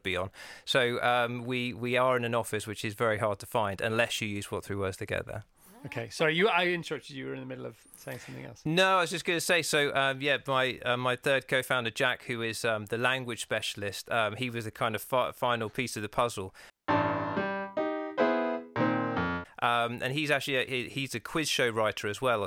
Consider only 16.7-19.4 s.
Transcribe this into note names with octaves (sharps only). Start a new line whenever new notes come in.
A1 G2 D5 A5
G3
D#4 G4
B3 E4 G#4 B4 C5
A#2 D#3 C4
F2